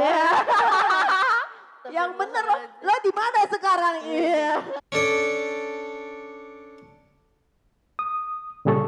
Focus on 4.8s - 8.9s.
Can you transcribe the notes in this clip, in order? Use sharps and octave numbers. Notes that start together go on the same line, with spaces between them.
C#4 D4 A4 D5
D#6
A#2 C#3 G3 G#4 A4 C#6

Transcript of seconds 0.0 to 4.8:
Iya. Yang bener lo, lo di mana sekarang? Iya.